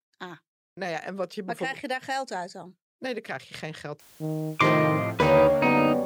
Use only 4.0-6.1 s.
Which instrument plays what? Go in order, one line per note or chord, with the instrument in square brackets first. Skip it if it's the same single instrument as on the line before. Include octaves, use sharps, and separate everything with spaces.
[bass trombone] D#3
[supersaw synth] A2 C3 F3 [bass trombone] D#3 [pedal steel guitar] D#5 C6 D6
[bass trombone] D#2 [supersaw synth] D3 A#3 [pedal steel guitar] D#4 B4 [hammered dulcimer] C#5 D#5 G5
[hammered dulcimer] F#2 G3 [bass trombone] B3 [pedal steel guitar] D#4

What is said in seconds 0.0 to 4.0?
Ah. Nou ja, en wat je maar bijvoorbeeld... krijg je daar geld uit dan? Nee, dan krijg je geen geld.